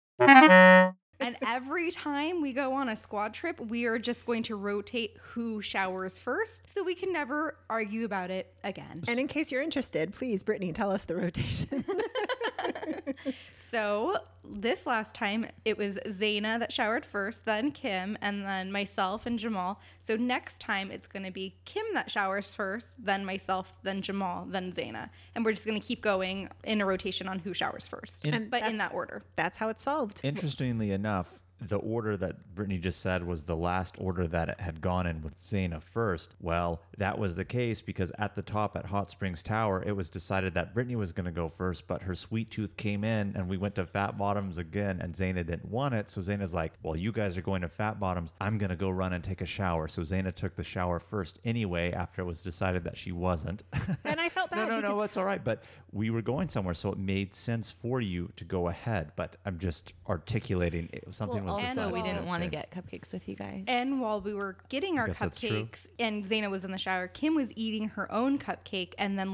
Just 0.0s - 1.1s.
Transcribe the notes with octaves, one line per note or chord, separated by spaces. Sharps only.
B2
C#4
C4
D#4
F#3